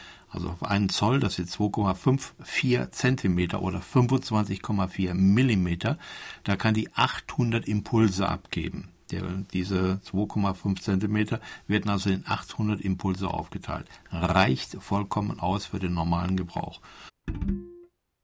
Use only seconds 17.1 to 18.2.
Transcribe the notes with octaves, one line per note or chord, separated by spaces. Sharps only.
E4
D4
G3
F4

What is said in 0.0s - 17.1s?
Also auf einen Zoll, das ist 2,54 Zentimeter oder 25,4 Millimeter, da kann die 800 Impulse abgeben. Der, diese 2,5 Zentimeter werden also in 800 Impulse aufgeteilt. Reicht vollkommen aus für den normalen Gebrauch.